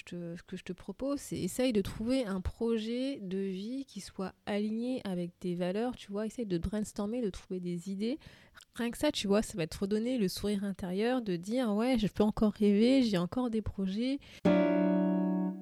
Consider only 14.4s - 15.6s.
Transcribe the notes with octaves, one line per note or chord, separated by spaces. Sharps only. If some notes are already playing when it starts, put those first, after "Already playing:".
F#3 D4 E4 F4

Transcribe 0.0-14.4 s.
te, que je te propose, c'est essaye de trouver un projet de vie qui soit aligné avec tes valeurs, tu vois, essaye de brainstormer, de trouver des idées. Rien que ça, tu vois, ça va te redonner le sourire intérieur de dire, ouais, je peux encore rêver, j'ai encore des projets